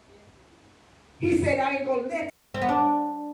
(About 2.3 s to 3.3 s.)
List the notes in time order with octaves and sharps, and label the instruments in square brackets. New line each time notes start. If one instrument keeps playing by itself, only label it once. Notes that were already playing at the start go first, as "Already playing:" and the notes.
[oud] C4
B3
D4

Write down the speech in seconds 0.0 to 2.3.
He said, I ain't going to let